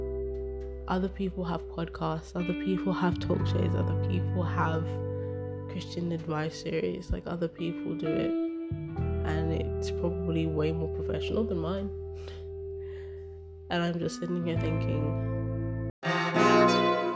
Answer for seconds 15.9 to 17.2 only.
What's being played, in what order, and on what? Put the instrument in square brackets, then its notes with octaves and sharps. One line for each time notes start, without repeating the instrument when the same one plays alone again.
[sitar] C3 E3 F3
[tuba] B1 [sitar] C3 G#3 C4 [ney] F4
[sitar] B4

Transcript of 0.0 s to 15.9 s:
Other people have podcasts, other people have talk shows, other people have Christian advice series, like other people do it and it's probably way more professional than mine. And I'm just sitting here thinking,